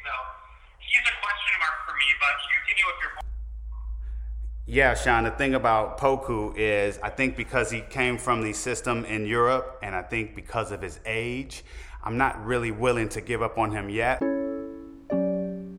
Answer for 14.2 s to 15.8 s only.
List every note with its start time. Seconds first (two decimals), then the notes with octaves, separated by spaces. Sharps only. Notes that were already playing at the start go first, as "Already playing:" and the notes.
14.21 C#4 E4 A4 C#5
15.10 F#3 C#4 G4 D5